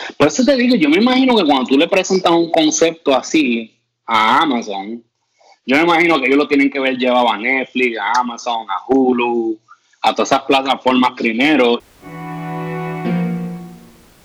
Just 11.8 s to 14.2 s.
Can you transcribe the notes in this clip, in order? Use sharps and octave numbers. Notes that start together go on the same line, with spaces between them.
E3 D4 F#4
F3 A#3